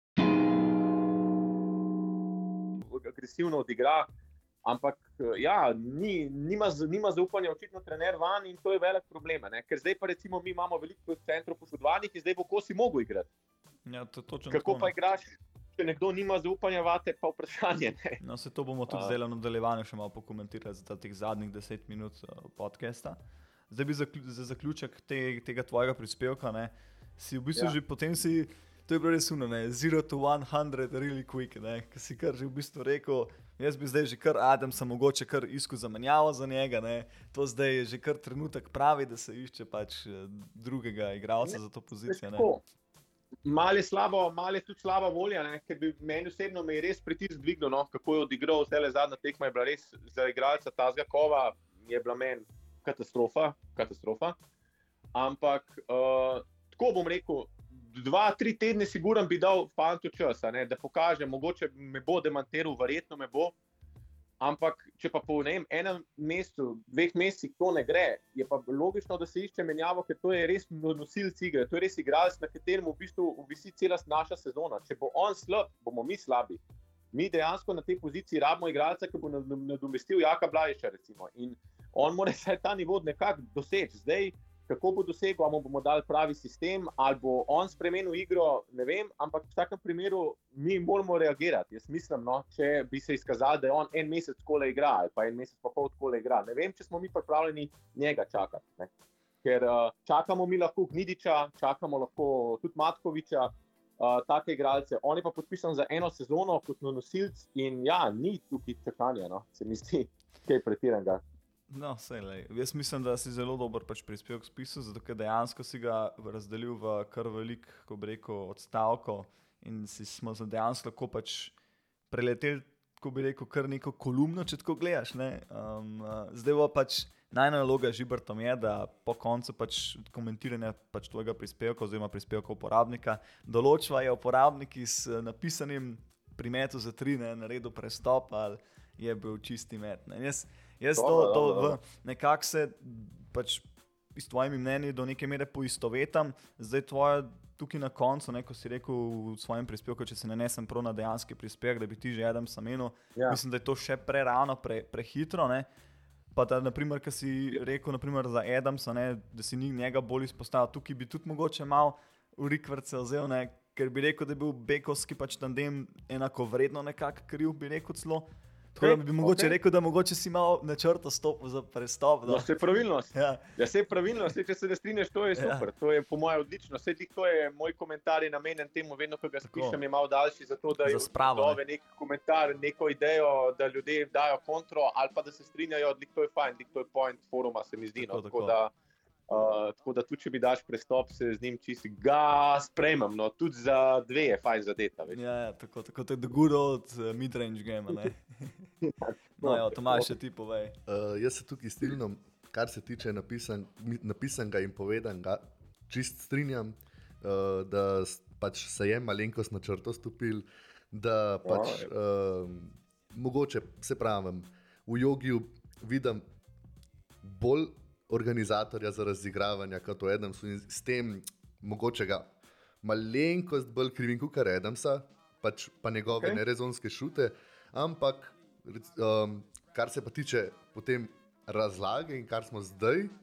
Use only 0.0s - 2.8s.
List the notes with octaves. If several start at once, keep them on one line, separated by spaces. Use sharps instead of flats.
F#3 B3 D#4 F4 G4 G#4